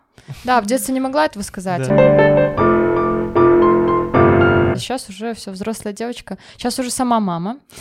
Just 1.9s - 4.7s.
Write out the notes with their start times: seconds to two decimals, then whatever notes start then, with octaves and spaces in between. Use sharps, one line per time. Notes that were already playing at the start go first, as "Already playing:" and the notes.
Already playing: D2 D3 G3 D4
1.98 C5
2.19 A4
2.37 C5
2.57 F1 F2 F3 A3 D6
2.96 D6
3.35 F1 F2 F3 A3 D6
3.62 C6
3.88 C6
4.14 G1 F2 C3 A3 F4 D6
4.41 F6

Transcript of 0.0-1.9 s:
да, в детстве не могла этого сказать, да.